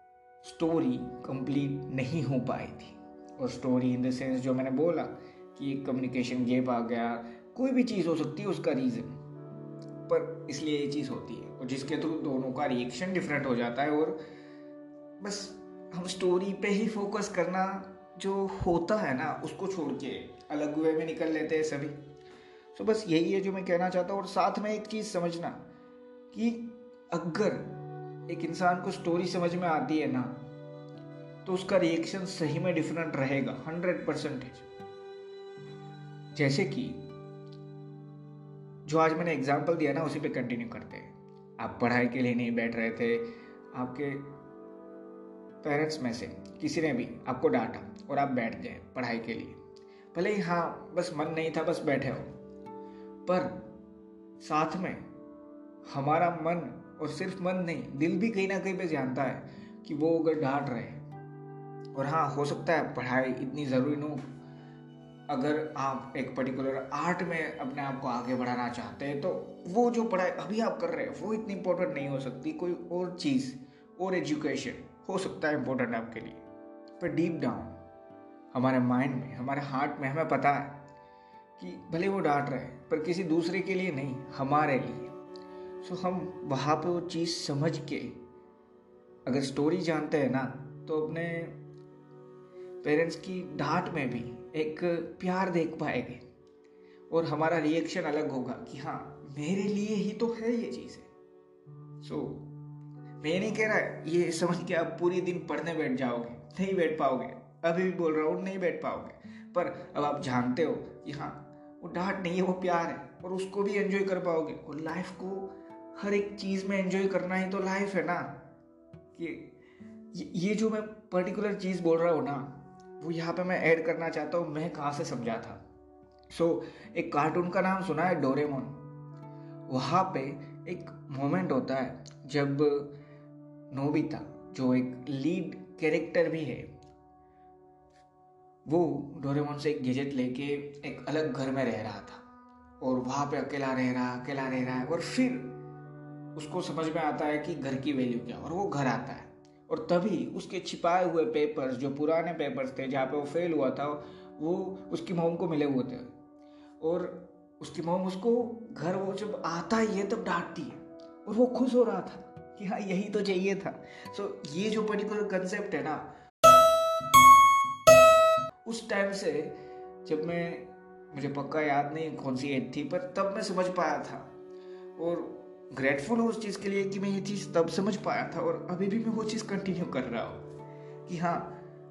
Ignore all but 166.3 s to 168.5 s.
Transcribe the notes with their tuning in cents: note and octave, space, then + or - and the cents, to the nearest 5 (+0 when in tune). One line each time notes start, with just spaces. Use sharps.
E5 -15
C#6 -15
E5 -35